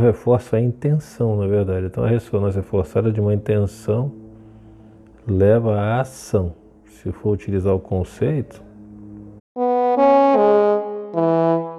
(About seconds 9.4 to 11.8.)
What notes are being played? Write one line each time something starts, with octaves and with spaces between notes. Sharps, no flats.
B3
C#4
G#3
E3